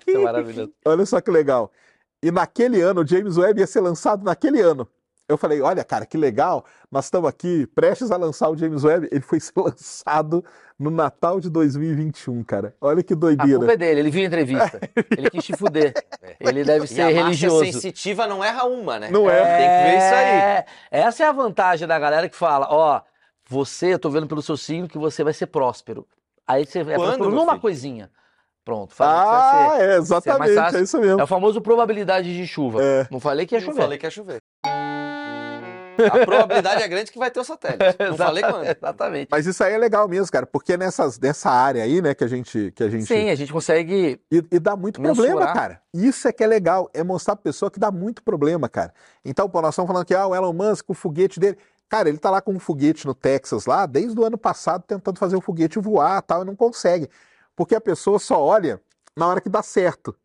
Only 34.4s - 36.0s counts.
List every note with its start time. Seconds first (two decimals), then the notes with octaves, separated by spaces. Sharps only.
34.64 D3 D4 G#5
35.25 A#2
35.63 F#3